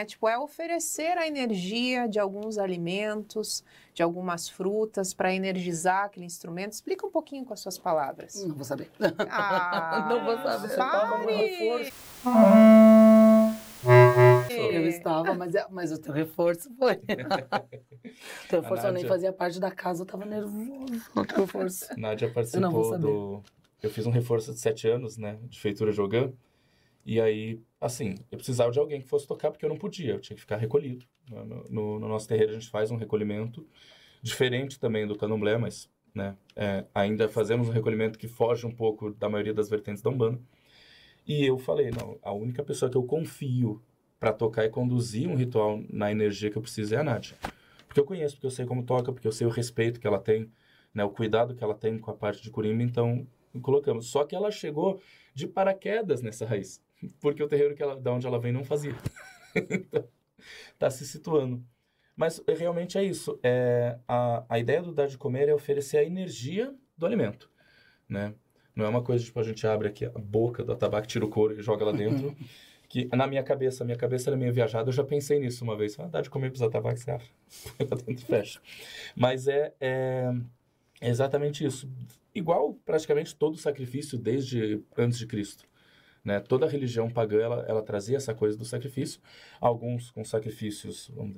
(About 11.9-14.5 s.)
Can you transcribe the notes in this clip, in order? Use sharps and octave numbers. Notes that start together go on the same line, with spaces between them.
B3
A3
G3
A3
B2
B2